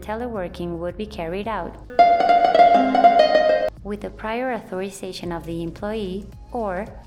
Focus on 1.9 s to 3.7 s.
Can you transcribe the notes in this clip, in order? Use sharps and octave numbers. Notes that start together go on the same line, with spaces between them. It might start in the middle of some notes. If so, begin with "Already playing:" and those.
Already playing: B3
F5
F#5
F5
F#5
E5
F5
G#3 C4 F5
F#5
F5
D#5
D#5
C5